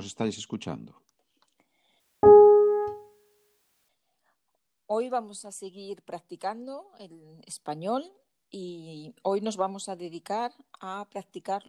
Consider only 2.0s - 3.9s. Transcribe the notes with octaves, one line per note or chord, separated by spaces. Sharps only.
G#4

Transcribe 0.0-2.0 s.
estáis escuchando.